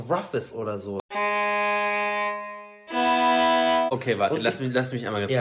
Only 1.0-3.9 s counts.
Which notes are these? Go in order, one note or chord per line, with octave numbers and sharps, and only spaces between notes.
G#3
B3 E4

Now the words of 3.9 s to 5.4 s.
Okay, warte, Und lass ich- mich, lass mich einmal ganz Ja.